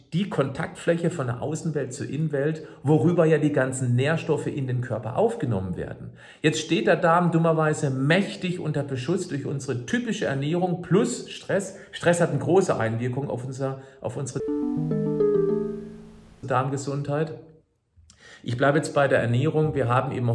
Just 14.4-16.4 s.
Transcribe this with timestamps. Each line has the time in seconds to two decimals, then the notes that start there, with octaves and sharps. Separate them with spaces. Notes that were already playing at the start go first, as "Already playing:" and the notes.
Already playing: A4
14.48 D4
14.62 B3
14.77 D#3
14.91 G#3 A4
15.06 D4
15.20 D4 G#4
15.34 E3 G4
15.49 A3 G#4